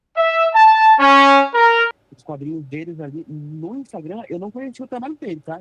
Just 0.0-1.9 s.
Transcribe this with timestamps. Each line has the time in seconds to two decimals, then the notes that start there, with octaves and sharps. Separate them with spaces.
0.17 E5
0.54 A5
1.00 C#4
1.54 A#4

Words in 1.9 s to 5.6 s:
os quadrinhos deles ali no Instagram, eu não conhecia o trabalho dele, tá?